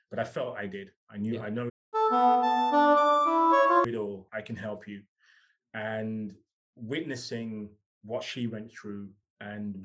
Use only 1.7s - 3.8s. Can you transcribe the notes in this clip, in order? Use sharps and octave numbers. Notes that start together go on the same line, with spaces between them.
A4
B3
A5
D4
D6
E4
C#5
F4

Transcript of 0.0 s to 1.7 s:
but i felt i did. I knew yeah. i know